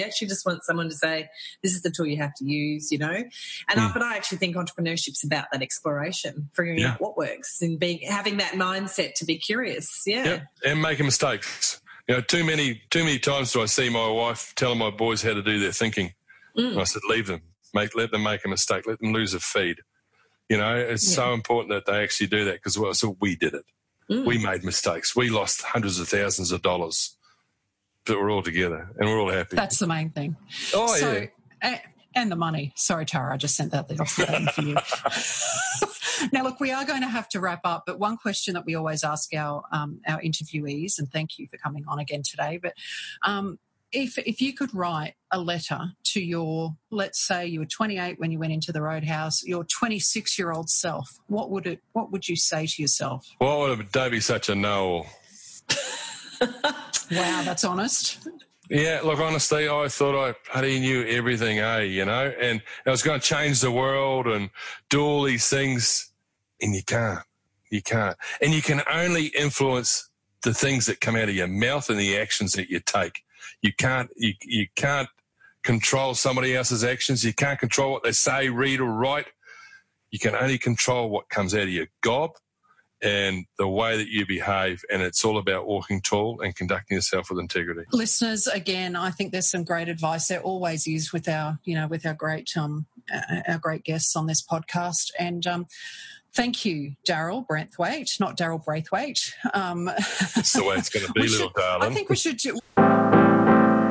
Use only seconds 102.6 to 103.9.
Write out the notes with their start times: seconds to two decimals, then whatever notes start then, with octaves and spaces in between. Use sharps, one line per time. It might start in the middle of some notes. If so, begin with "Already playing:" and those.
102.77 A2 E3 G3 C4
103.12 A2 E3 G3 C4
103.47 A2 E3 G3 C4